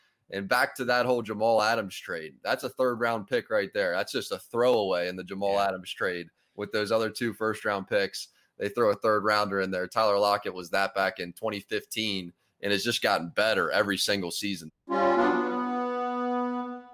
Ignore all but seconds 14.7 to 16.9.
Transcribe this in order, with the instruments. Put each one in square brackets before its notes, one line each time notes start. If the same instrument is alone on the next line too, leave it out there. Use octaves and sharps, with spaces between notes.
[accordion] G3 C#4 F4
F#3 B3 D4 F4
B3